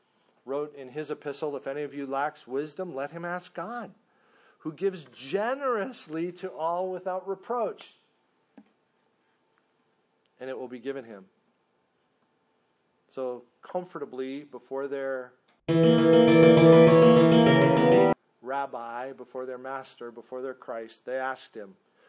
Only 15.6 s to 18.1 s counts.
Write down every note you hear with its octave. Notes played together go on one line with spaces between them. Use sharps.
E3
A#3
E3
A#3
E3 D5
A#3 D5
E3 D5
A#3 B4
E3 C#5
A#3
E3
A#3
C#3 A#4
C#3
B3
G3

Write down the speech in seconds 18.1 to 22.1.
rabbi, before their master, before their Christ, they asked him,